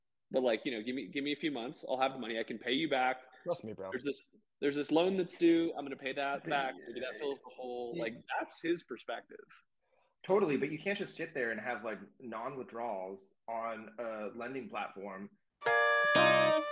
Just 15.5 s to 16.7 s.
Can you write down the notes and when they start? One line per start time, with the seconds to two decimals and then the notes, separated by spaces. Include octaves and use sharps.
15.66 A#4 D5 F5 G#5 G#6
16.16 C2 D#4 F4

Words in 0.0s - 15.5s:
but like you know, give me give me a few months. I'll have the money. I can pay you back. Trust me, bro. There's this there's this loan that's due. I'm going to pay that back. Maybe that fills the hole. Like that's his perspective. Totally, but you can't just sit there and have like non-withdrawals on a lending platform